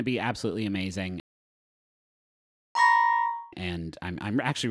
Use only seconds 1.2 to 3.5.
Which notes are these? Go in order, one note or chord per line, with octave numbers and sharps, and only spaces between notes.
A#5 B5 C#6 A#6